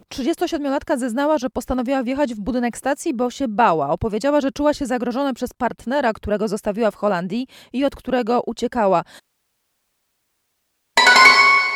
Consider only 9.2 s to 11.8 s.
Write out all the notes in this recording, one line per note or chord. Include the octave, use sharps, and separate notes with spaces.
B5
F#5
C6
C#6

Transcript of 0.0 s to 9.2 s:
37-latka zeznała, że postanowiła wjechać w budynek stacji, bo się bała. Opowiedziała, że czuła się zagrożona przez partnera, którego zostawiła w Holandii i od którego uciekała.